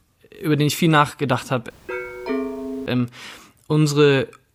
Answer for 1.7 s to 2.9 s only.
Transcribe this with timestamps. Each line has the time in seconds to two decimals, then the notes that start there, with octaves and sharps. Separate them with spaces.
1.89 F#4 B4 A#5 F6 G6 C#7
2.26 C4 G#4 A4 E5 A#5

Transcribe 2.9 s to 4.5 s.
Ähm, unsere,